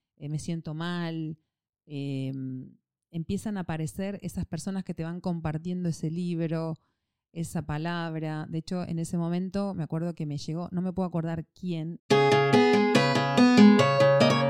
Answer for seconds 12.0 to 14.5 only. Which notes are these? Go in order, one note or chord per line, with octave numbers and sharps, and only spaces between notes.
C#3 G#4
C#3
B3 G#4
G#3
C#3 B4
C#3
B3
G#3
C#3 C#5
C#3
A#3 D#5
C#5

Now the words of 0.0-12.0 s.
eh, me siento mal, eh, empiezan a aparecer esas personas que te van compartiendo ese libro, esa palabra. De hecho, en ese momento me acuerdo que me llegó, no me puedo acordar quién,